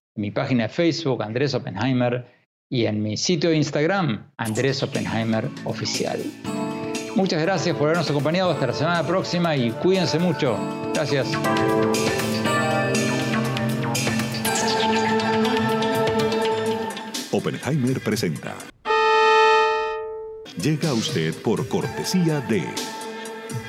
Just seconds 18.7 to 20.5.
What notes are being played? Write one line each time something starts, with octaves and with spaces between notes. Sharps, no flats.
A4 D#5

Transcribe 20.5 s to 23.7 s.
Llega a usted por cortesía de